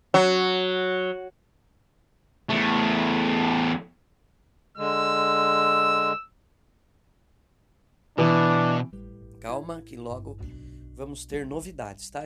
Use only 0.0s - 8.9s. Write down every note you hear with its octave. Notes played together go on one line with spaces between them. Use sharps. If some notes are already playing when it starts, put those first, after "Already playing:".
F#3
E2 A3
D3 G#3 E6
B2 E3 D4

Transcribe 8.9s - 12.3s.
calma que logo vamos ter novidades, tá?